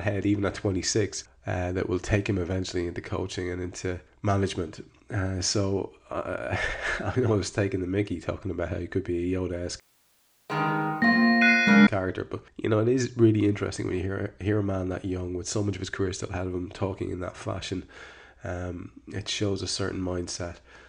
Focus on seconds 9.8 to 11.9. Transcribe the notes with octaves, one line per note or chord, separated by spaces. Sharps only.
G2 D#3 G#3
A#3 C4 F4 A#6
F#6 C7 D#7
C#3 G#3 A#3 D4